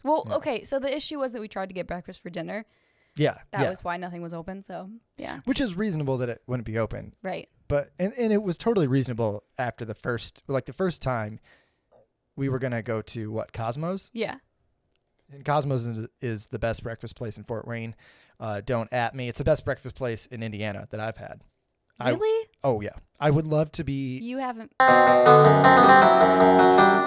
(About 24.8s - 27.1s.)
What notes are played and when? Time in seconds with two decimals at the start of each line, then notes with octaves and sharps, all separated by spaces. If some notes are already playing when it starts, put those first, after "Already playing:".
Already playing: C4
24.88 B2
25.07 B2
25.26 D3 B3
25.45 F#2
25.64 F#2 C4
25.77 B3
25.83 G3
25.89 C4
26.02 F#3 E4
26.21 F#2
26.40 F#2
26.59 F#3
26.78 G3 D4